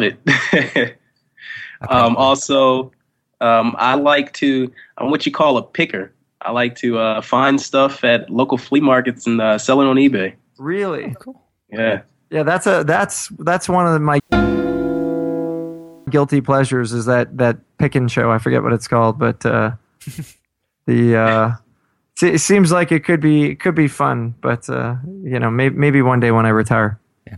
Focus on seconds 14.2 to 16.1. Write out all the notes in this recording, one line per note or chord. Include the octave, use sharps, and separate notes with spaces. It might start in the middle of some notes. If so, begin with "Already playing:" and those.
A#1 G#2 E3 G#3 C#4 F4